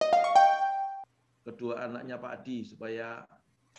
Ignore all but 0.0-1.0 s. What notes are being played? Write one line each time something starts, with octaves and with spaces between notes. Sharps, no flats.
D#5
F5
C#6
G5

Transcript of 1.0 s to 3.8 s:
kedua anaknya Pak Adi supaya